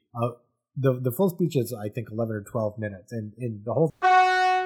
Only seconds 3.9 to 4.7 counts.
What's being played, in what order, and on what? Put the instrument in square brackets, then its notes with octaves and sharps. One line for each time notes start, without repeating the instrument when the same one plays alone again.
[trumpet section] F#4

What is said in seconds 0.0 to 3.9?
Uh, the the full speech is I think eleven or twelve minutes, and, and the whole